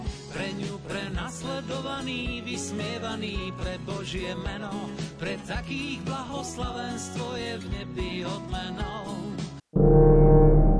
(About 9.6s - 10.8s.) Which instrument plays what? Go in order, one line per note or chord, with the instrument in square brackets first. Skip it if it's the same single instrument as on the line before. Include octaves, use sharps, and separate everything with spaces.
[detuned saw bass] D1 [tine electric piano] D3 F3 G3 [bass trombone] D#3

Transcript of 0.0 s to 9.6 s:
pre ňu prenasledovaný, vysmievaný pre Božie meno, pre takých blahoslavenstvo je v nebi odmenou.